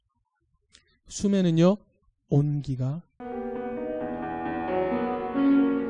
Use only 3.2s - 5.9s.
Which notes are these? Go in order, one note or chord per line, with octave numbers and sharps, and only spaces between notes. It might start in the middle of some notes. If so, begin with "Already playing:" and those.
Already playing: A#3 B3
G4
B3
D#4
E2
E2
E2
F#3
A#3 B3
F#4
F3 C#4
A#3